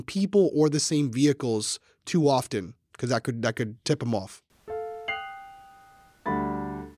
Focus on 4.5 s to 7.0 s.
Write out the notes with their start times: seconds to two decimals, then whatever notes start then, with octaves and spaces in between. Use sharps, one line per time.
4.68 A4 F5
5.08 G5 D#6 F#6 C7 F7 F#7
6.26 D2 G3 A3 D4 B5 A6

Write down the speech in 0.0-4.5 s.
people or the same vehicles too often, because that could that could tip them off.